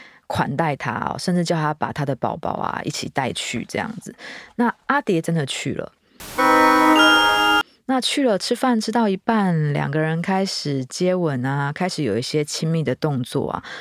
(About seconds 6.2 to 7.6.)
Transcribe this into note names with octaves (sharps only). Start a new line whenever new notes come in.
C4 D#4 B4 C#6
G#4 F6 F7